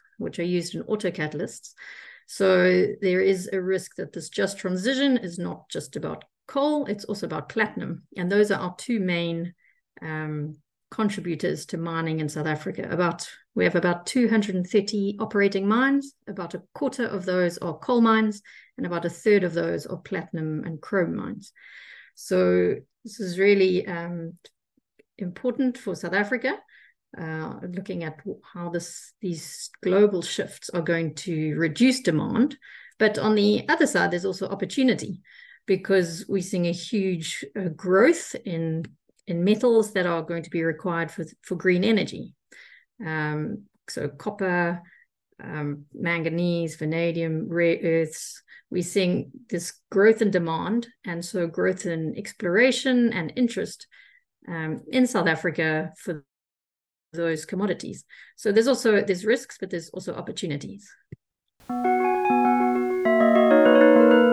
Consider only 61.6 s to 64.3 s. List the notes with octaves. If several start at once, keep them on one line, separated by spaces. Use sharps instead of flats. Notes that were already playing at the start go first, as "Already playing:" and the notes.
B3
F#4 F#5
F#4 G#5
F#4
B3 G#5
B3 F#5
F#4
F#4
F#4
A#3 E5
A#3 D#5
F#4 D#5
D#4 C#5
A#3 B4
C#5
D#4 B4
A#3 A#4
A#3 B4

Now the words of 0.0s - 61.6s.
which are used in auto catalysts. So there is a risk that this just transition is not just about coal; it's also about platinum, and those are our two main um, contributors to mining in South Africa. About we have about 230 operating mines. About a quarter of those are coal mines, and about a third of those are platinum and chrome mines. So this is really um, important for South Africa. Uh, looking at how this these global shifts are going to reduce demand, but on the other side, there's also opportunity because we're seeing a huge uh, growth in in metals that are going to be required for, for green energy. Um, so copper, um, manganese, vanadium, rare earths. We're seeing this growth in demand, and so growth in exploration and interest um, in South Africa for those commodities. So there's also there's risks, but there's also opportunities.